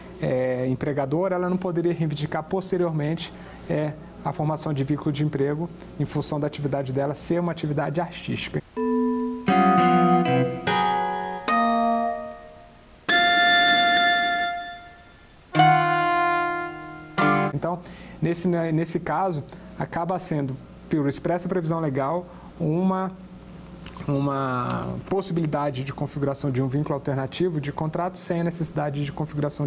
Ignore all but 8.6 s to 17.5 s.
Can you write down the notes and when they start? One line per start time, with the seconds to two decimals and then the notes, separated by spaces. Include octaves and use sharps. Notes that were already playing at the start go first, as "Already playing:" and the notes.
8.77 B3 A4
9.48 F#3 G3 C#4 F4 F#5 D#6
9.78 F3 B3 F4
10.25 C3 E4 B4
10.67 F#3 G#4 B4 G5
11.48 A#3 D#5
13.09 F5 A6
15.55 D#3 F4 F#5
17.18 D3 G3 F4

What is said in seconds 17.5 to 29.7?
Então, nesse, né, nesse caso, acaba sendo, por expressa previsão legal, uma uma possibilidade de configuração de um vínculo alternativo de contrato sem a necessidade de configuração